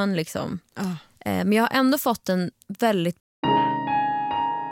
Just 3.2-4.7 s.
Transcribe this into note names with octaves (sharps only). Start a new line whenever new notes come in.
C3 D#3 G#3 C#4 G#4 A#5
G#5
A#5